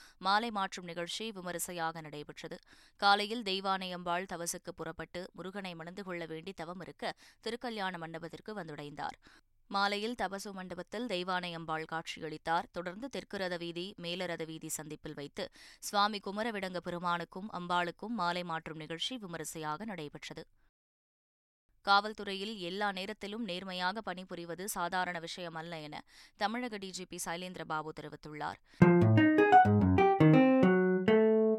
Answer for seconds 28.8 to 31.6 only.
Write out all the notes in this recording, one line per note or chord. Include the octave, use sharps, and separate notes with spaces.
F3
A2
D#4
G#4
F#5
G#2
F#2
G4
D#3
C4
F#3
A3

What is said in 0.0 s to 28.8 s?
மாலை மாற்றும் நிகழ்ச்சி விமரிசையாக நடைபெற்றது. காலையில் தெய்வானையம்பாள் தவசுக்கு புறப்பட்டு முருகனை மணந்து கொள்ள வேண்டி தவம் இருக்க திருக்கல்யாண மண்டபத்திற்கு வந்துடைந்தார். மாலையில் தபசு மண்டபத்தில் தெய்வானை அம்பாள் காட்சியளித்தார். தொடர்ந்து தெற்கு ரத வீதி மேலரத வீதி சந்திப்பில் வைத்து சுவாமி குமரவிடங்க பெருமானுக்கும் அம்பாளுக்கும் மாலை மாற்றும் நிகழ்ச்சி விமரிசையாக நடைபெற்றது. காவல்துறையில் எல்லா நேரத்திலும் நேர்மையாக பணிபுரிவது சாதாரண விஷயம் அல்ல என தமிழக டிஜிபி சைலேந்திரபாபு தெரிவித்துள்ளார்.